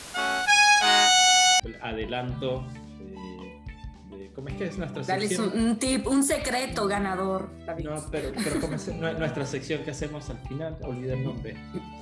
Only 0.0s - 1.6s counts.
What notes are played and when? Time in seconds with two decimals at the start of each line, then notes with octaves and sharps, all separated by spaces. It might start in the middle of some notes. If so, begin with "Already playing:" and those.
0.15 A3 C#4 F#4 F#5
0.47 G#5
0.80 G#3 D#4 F#4 F#5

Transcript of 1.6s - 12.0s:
adelanto de, cómo es que es nuestra sección. Dale un, tip, un secreto ganador. No, pero, pero como es nuestra sección que hacemos al final, olvidé el nombre.